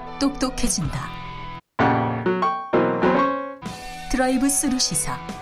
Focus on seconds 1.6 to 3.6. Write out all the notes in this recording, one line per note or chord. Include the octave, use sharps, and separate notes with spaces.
A#1 F2 C#3 G4 F#5
F#3
G5 C#6
B2 E3 F#3 A#3 C4
E2 F#3 C4 B5
C#4 C5 C#6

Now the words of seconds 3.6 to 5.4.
드라이브 스루 시사